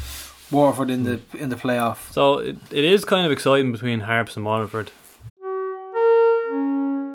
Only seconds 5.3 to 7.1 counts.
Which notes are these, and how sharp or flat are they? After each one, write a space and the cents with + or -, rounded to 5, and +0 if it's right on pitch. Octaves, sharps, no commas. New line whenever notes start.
F#4 +45
A#4 -25
C#4 -5